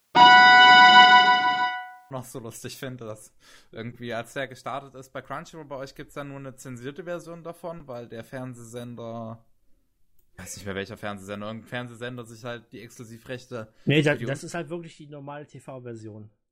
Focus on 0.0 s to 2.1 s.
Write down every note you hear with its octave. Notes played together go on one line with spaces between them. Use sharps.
F#5 B5